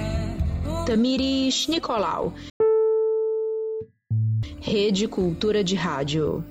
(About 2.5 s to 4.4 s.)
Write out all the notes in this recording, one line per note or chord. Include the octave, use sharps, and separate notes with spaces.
A4
A2